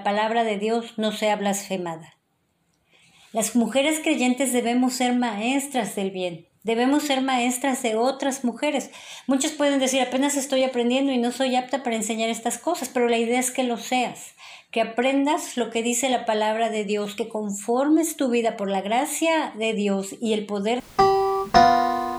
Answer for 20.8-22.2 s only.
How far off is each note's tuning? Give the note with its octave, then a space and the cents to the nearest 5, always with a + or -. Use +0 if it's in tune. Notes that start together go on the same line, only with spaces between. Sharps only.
G4 -15 B5 +0
B3 +0 F4 +0 A#4 +15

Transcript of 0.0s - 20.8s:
palabra de Dios no sea blasfemada. Las mujeres creyentes debemos ser maestras del bien, debemos ser maestras de otras mujeres. Muchos pueden decir, apenas estoy aprendiendo y no soy apta para enseñar estas cosas, pero la idea es que lo seas que aprendas lo que dice la palabra de Dios, que conformes tu vida por la gracia de Dios y el poder